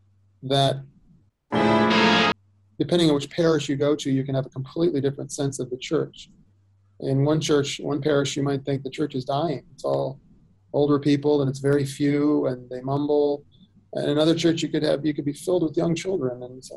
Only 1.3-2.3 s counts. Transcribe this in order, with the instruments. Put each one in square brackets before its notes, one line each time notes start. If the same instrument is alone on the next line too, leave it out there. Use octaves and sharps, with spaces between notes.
[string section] C#2 E4 [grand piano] A2 F3 G7 [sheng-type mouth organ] D4 G#4
[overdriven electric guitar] A#3 G#4 [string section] A4 [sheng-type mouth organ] C5 F5 A#5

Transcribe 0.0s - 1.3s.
that